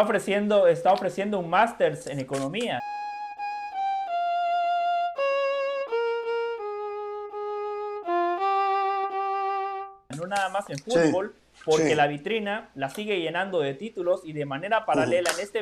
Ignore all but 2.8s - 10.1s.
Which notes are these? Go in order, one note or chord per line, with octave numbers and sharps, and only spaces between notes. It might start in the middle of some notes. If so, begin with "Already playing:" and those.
Already playing: G#5
G#5
G5
F5
C#5
A#4
A#4
G#4
G#4
F4
G4
G4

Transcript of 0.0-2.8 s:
ofreciendo, está ofreciendo un máster en economía,